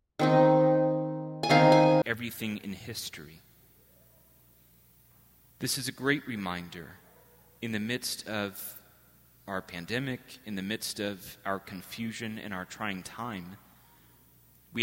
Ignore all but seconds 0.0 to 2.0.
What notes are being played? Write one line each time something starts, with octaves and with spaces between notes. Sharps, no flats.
D#3 C4 D#4
G#5
D#3 C4 D#4 F5
G#5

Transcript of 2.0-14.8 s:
everything in history. This is a great reminder in the midst of our pandemic, in the midst of our confusion and our trying time. We